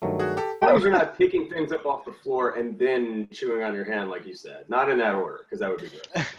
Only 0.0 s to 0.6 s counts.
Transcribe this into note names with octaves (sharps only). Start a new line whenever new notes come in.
G2 D#3 F#3 A3
F#4 G#4
G4 A4